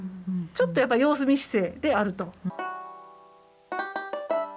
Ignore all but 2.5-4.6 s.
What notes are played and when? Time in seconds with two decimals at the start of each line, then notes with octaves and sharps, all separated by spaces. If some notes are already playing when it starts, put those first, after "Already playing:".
Already playing: E3 G3 C#4
2.59 F#4
3.72 F#4
3.79 G4
3.96 G4
4.13 D5
4.30 G3 D4 E5